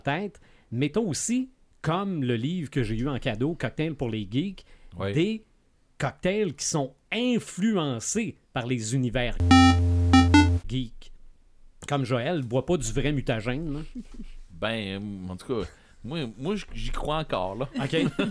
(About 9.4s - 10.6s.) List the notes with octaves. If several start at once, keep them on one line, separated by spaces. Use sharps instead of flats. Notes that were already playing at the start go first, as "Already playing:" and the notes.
Already playing: F2
C4
C4
D4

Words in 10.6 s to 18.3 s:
geeks. Comme Joël, boit pas du vrai mutagène. là. Ben, euh, en tout cas, moi, moi j'y crois encore, là. OK?